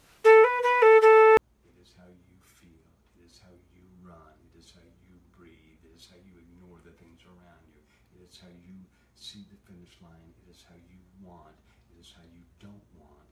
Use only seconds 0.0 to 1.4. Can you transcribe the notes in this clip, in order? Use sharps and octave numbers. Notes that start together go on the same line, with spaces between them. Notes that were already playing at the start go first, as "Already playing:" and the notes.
A4
B4
B4
A4
A4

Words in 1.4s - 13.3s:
It is how you feel. It is how you run. It is how you breathe. It is how you ignore the things around you. It is how you see the finish line. It is how you want. It is how you don't want.